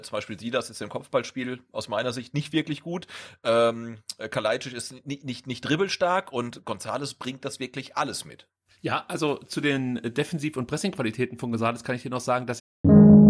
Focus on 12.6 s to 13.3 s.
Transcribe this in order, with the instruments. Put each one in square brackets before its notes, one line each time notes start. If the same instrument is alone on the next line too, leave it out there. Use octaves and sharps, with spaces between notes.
[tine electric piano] F#2 D#3 G#3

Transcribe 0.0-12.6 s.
Zum Beispiel Silas ist im Kopfballspiel aus meiner Sicht nicht wirklich gut. Ähm, Kalajdzic ist nicht, nicht, nicht dribbelstark und Gonzales bringt das wirklich alles mit. Ja, also zu den Defensiv- und Pressingqualitäten von González kann ich dir noch sagen, dass